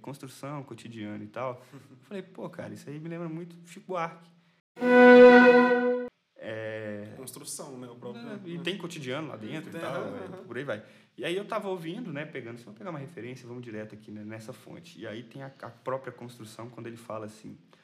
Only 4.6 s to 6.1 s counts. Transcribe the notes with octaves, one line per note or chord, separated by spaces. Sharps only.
B3 B4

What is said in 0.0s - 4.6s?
construção cotidiana e tal, eu falei, pô, cara, isso aí me lembra muito Chico Buarque.